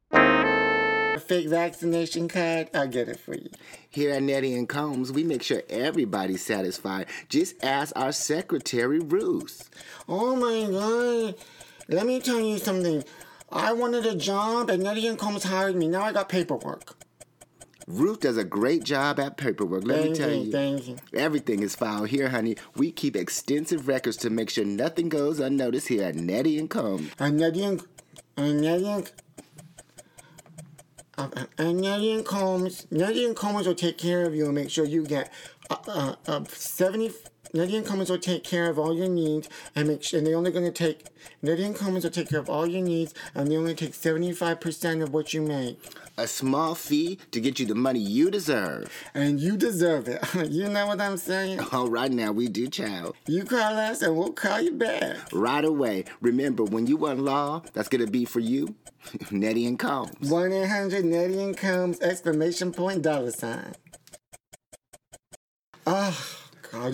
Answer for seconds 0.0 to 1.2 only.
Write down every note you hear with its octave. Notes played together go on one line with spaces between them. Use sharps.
D#2 D#3 G#3 C4 D#4 E4
A4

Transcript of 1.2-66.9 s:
a fake vaccination card? I get it for you. Here at Nettie and Combs, we make sure everybody's satisfied. Just ask our secretary, Ruth. Oh my god. Let me tell you something. I wanted a job and Nettie and Combs hired me. Now I got paperwork. Ruth does a great job at paperwork, let me tell you, you. thank you. Everything is filed here, honey. We keep extensive records to make sure nothing goes unnoticed here at Nettie and Combs. And Nettie and, and Nettie and, uh, and Nettie and Combs, Nettie and Combs will take care of you and make sure you get uh, uh, uh, 70, Nettie and Combs will take care of all your needs and make sure, and they're only going to take, and Combs will take care of all your needs and they only take 75% of what you make. A small fee to get you the money you deserve. And you deserve it. you know what I'm saying? All right, now we do, child. You call us and we'll call you back. Right away. Remember, when you want law, that's gonna be for you, Nettie and Combs. 1 800 Nettie and Combs exclamation point dollar sign. Oh, God.